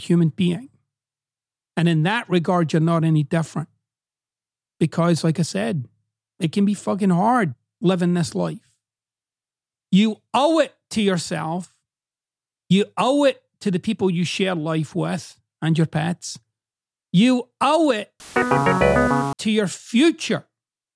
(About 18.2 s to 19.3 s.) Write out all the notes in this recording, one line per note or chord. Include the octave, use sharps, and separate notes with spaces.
B3 F#4 A#4
C#3 G4 B4
F#3 A#4 C#5
C#2 B4 D5
B3
C#3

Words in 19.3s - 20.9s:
to your future